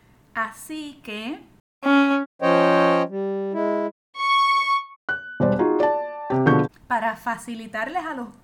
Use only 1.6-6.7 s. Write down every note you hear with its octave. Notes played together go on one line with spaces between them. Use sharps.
C#4
F3 C#4 C5 C#5 D#5 G5
G3
G#3 E4
C#6
F#6
E1 G3 C5 D5
D#4 F4 F#4 G#4
D5 A5
C3 G4
B2 D3 F3 G#4 C#6 G6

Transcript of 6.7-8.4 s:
para facilitarles a los